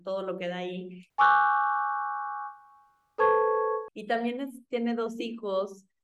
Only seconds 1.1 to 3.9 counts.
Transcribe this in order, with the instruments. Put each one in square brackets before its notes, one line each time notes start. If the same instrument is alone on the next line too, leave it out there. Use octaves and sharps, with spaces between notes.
[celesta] G#5 C#6 D6 E6 F#6 G6
A4 B4 C5 A5 C#6 G#6